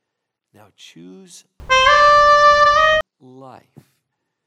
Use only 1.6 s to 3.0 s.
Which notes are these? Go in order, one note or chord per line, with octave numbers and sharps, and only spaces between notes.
C5
D5
D5
D#5